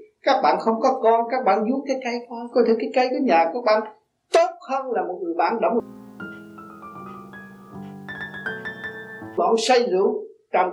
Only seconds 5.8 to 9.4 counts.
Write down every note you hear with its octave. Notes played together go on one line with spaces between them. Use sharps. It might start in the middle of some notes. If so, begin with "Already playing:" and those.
Already playing: C2 B2 G#3 C4
A2 E3 G#3 F6
E6
D#6
D6
C#2 B2 G3 D6
D#6
D6
G#6
G2 D3 G3
A6
G#6
A6
G#6
B2 F#3 A3 G6
A6
A6
A2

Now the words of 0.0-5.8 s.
các bạn không có con, các bạn vuốt cái cây coi coi thử cái cây cái nhà các bạn tốt hơn là một người bạn động